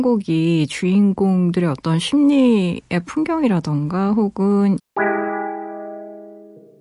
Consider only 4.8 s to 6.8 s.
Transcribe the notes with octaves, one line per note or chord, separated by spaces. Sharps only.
G#3 E4 G4